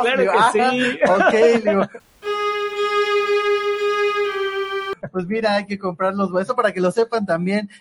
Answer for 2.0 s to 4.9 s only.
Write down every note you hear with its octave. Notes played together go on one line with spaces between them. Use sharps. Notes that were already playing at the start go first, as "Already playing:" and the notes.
G#4
G#4
G#4
G#4
G4